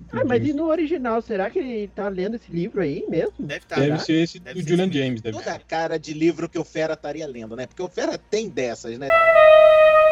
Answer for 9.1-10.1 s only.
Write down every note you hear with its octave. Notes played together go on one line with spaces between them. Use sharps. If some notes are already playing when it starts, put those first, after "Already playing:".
Already playing: E5
D#5
D#5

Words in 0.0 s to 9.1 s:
Ah, mas James. e no original, será que ele tá lendo esse livro aí mesmo? Deve estar. Deve ser esse Deve do ser Julian esse. James. Deve Toda a cara de livro que o Fera estaria lendo, né? Porque o Fera tem dessas, né?